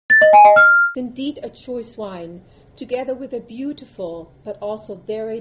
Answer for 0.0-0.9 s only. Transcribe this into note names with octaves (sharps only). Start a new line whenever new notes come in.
A6
D#5
G#5
D#5
F6